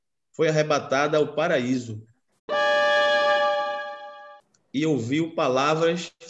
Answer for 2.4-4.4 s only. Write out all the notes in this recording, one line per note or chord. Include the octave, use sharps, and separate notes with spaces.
D5 G#5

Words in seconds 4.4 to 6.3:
e ouviu palavras